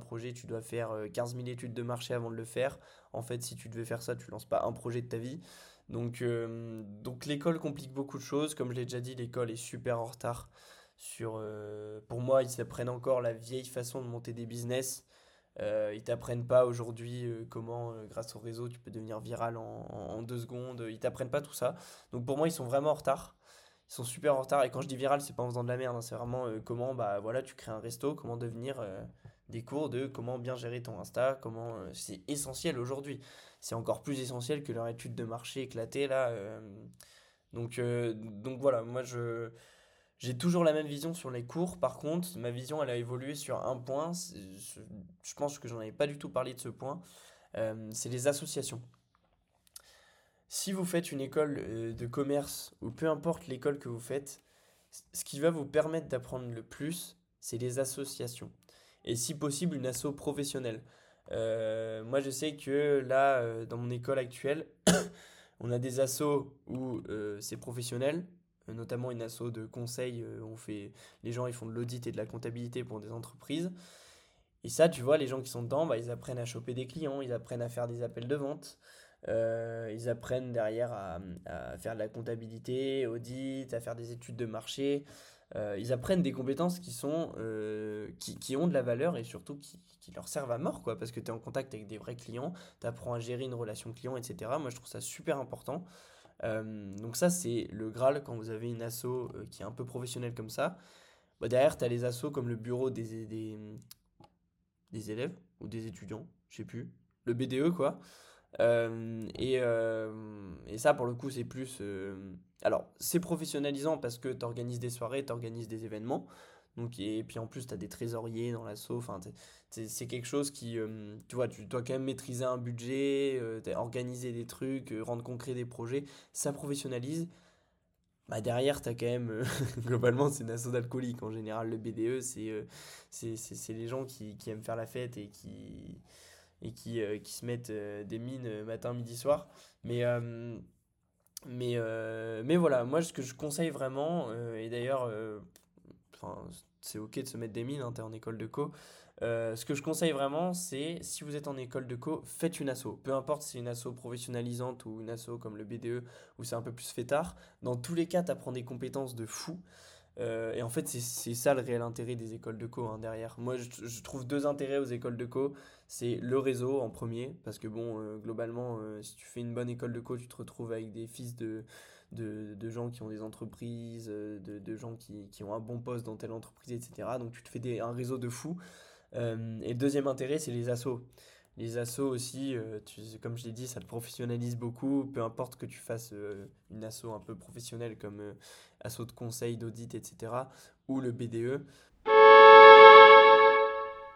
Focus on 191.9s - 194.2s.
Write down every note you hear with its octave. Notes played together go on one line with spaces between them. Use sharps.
A4 C#5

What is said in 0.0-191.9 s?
projet, tu dois faire 15 000 études de marché avant de le faire. En fait, si tu devais faire ça, tu lances pas un projet de ta vie. Donc l'école complique beaucoup de choses. Comme je l'ai déjà dit, l'école est super en retard sur, euh, pour moi, ils apprennent encore la vieille façon de monter des business. Euh, ils t'apprennent pas aujourd'hui euh, comment, euh, grâce au réseau, tu peux devenir viral en, en, deux secondes. Ils t'apprennent pas tout ça. Donc pour moi, ils sont vraiment en retard. Ils sont super en retard. Et quand je dis viral, c'est pas en faisant de la merde. Hein. c'est vraiment comment bah, voilà, tu crées un resto, comment devenir des cours de comment bien gérer ton Insta. comment C'est essentiel aujourd'hui. C'est encore plus essentiel que leur étude de marché éclatée là. donc, donc voilà, moi je j'ai toujours la même vision sur les cours. Par contre, ma vision, elle a évolué sur un point. Je pense que j'en avais pas du tout parlé de ce point. Euh, c'est les associations. Si vous faites une école euh, de commerce, ou peu importe l'école que vous faites, ce qui va vous permettre d'apprendre le plus, c'est les associations. Et si possible, une asso professionnelle. Euh, moi, je sais que là, dans mon école actuelle, on a des assos où c'est professionnel, notamment une asso de conseil. Euh, on fait, les gens ils font de l'audit et de la comptabilité pour des entreprises. Et ça, tu vois, les gens qui sont dedans, bah, ils apprennent à choper des clients, ils apprennent à faire des appels de vente, euh, ils apprennent derrière à, à, faire de la comptabilité, audit, à faire des études de marché. ils apprennent des compétences qui, sont, qui, qui, ont de la valeur et surtout qui, qui leur servent à mort, quoi, parce que tu es en contact avec des vrais clients, tu apprends à gérer une relation client, etc. Moi, je trouve ça super important. Euh, donc ça, c'est le Graal quand vous avez une asso euh, qui est un peu professionnelle comme ça. Bah, derrière, tu as les assos comme le bureau des, des, des élèves ou des étudiants, je sais plus. Le BDE, quoi. Euh, et, et, ça, pour le coup, c'est plus... alors, c'est professionnalisant parce que tu organises des soirées, tu organises des événements. Donc, et puis en plus, tu as des trésoriers dans l'assaut. Enfin, c'est quelque chose qui. Euh, tu vois, tu dois quand même maîtriser un budget, euh, organiser des trucs, euh, rendre concret des projets. Ça professionnalise. Bah derrière, tu as quand même. globalement, c'est une assaut d'alcoolique. En général, le BDE, c'est c'est les gens qui, qui, aiment faire la fête et qui, et qui, qui se mettent des mines matin, midi, soir. Mais. mais, mais voilà, moi ce que je conseille vraiment, et d'ailleurs C'est ok de se mettre des mines, hein, t'es en école de co. Euh, ce que je conseille vraiment, c'est si vous êtes en école de co, faites une asso. Peu importe si c'est une asso professionnalisante ou une asso comme le BDE où c'est un peu plus fait tard. Dans tous les cas, t'apprends des compétences de fou. Euh, et en fait, c'est ça le réel intérêt des écoles de co hein, derrière. Moi, je, trouve deux intérêts aux écoles de co. C'est le réseau en premier, parce que bon, euh, globalement, euh, si tu fais une bonne école de co, tu te retrouves avec des fils de, de, de gens qui ont des entreprises, de, de gens qui, qui, ont un bon poste dans telle entreprise, etc. Donc tu te fais des, un réseau de fous. et deuxième intérêt, c'est les assos. Les assos aussi, euh, comme je l'ai dit, ça te professionnalise beaucoup. Peu importe que tu fasses euh, une asso un peu professionnelle comme euh, asso de conseil, d'audit, etc. ou le BDE,